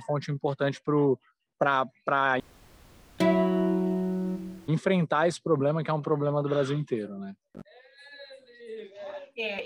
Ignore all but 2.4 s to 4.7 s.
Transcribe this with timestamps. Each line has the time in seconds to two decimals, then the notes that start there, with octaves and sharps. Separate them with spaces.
3.20 F#3 E4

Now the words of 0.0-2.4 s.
fonte importante para